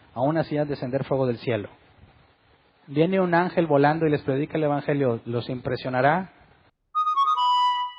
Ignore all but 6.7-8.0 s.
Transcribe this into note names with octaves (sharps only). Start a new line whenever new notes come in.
D#6
D#6
C#6
D#6
B5